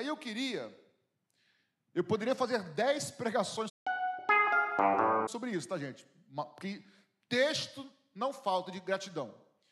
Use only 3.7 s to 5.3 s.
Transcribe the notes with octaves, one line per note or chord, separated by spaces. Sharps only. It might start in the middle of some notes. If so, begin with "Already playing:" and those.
F#5
G#4
F5
G2
A2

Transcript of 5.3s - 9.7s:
sobre isso, tá, gente? Que texto não falta de gratidão.